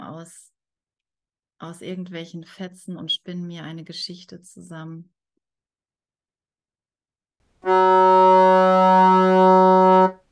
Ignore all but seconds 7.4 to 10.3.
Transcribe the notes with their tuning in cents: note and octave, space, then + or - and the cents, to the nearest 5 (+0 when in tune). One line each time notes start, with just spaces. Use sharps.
F#3 +15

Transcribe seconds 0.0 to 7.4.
aus, aus irgendwelchen Fetzen und spinne mir eine Geschichte zusammen.